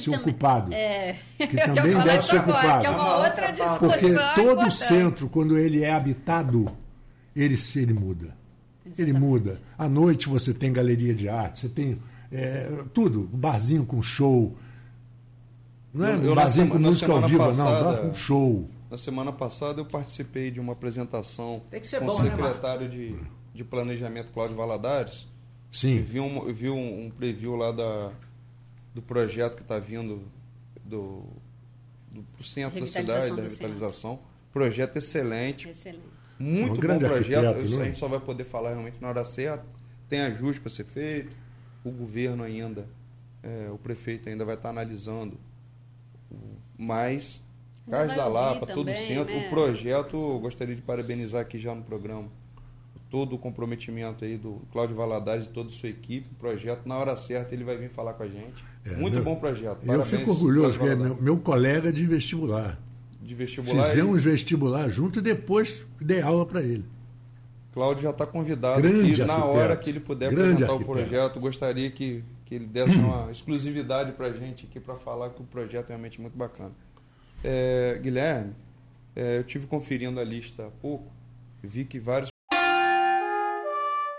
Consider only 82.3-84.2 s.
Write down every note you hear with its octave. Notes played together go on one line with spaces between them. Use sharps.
F4 G5
G#4
D5